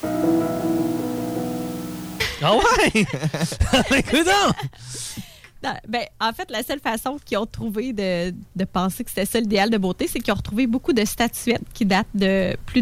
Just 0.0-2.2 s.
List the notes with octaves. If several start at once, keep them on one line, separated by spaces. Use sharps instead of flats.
B1 D#4
E4
A2 E3 B3 D#4
B1 E4
A2 E3 B3
B1
A2 E3 B3
B1
A2 E3 B3